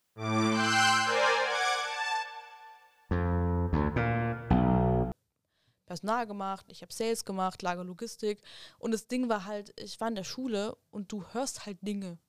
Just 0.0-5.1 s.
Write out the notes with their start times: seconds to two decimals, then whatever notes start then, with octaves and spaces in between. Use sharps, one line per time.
0.15 A2 D6
0.49 G5 C6 E6 F#6 G6
1.02 A#4 C5 D5 G#5
1.43 F#5 D6 G#6
1.82 A5
3.11 F2
3.73 D2
3.96 A#2
4.50 B1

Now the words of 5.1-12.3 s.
Personal gemacht, ich habe Sales gemacht, Lagerlogistik und das Ding war halt, ich war in der Schule und du hörst halt Dinge.